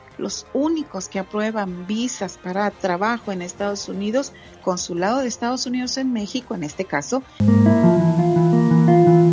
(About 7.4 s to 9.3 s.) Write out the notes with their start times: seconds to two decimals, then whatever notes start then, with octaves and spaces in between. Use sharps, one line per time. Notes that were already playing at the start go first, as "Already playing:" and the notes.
Already playing: G#2
7.48 A#3
7.66 E4
7.83 F3
8.00 E3
8.19 F4
8.36 E3
8.53 A#3
8.71 E3
8.88 F4
9.07 E3